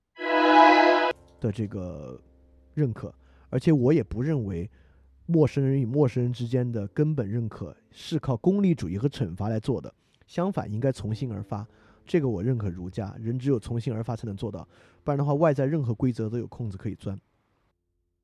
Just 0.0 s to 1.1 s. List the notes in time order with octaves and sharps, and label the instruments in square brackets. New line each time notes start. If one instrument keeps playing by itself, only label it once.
[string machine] D#4 F4 B4 E5 G#5 B5